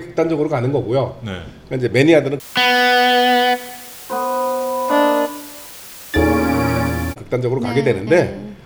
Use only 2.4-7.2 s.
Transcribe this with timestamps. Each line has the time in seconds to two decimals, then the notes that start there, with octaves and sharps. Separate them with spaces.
2.57 B3
4.10 B3 B4 C5
4.89 A#3 D4 B4 D#5
6.14 E2 A#2 C#4 D#4 G#4 A4 A6 D7